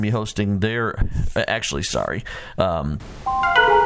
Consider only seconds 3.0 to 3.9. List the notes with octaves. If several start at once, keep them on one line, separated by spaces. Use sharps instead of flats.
G5 C6
F5
A4 B4 A#5 F#7
G#4 G#5 A#5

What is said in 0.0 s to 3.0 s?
to be hosting their. Uh, actually, sorry. Um,